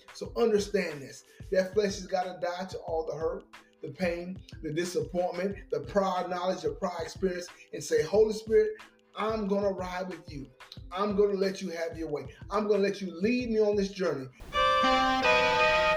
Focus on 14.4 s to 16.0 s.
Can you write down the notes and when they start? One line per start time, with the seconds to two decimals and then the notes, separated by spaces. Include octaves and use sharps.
14.53 C5 D5
14.84 C4
15.23 B4 C5 D#5 A5
15.55 D#5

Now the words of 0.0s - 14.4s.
So understand this. That flesh has got to die to all the hurt, the pain, the disappointment, the prior knowledge, the prior experience, and say, Holy Spirit, I'm going to ride with you. I'm going to let you have your way. I'm going to let you lead me on this journey.